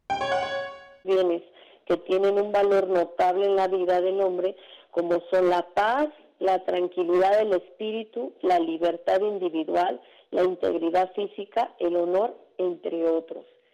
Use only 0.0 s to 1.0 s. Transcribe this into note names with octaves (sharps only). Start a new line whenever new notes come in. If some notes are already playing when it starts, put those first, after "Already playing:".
G5
C#5
F#5
C#5